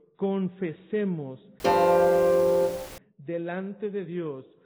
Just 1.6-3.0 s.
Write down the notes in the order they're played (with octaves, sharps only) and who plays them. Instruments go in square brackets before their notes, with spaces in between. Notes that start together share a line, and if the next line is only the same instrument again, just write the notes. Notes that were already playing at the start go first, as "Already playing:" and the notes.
[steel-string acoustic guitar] G2 F3 G4 C5